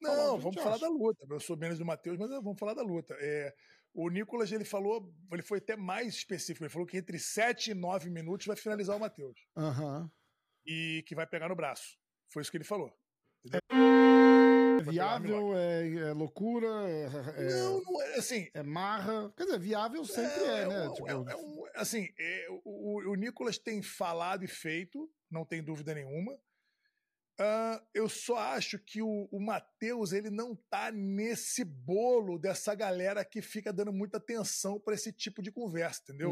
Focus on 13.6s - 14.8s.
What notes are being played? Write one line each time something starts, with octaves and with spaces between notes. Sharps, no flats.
C4 A#4